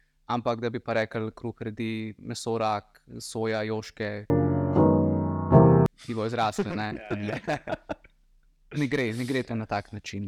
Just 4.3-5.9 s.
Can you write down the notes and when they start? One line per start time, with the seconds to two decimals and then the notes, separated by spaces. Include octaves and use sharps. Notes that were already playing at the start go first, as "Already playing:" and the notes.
Already playing: F#2 C#3 F3 A#3 D4
4.76 F#2 D#3 G#3 B3 D#4
5.50 E2 C3 E3 G3 A#3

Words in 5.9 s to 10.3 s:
ki bo izrasle. Ne, ne gre, ne gre to na tak način.